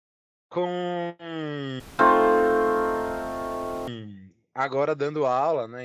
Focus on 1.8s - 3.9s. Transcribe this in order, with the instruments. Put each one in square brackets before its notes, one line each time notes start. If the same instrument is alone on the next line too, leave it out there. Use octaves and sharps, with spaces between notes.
[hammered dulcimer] A3 C4 D#4 F4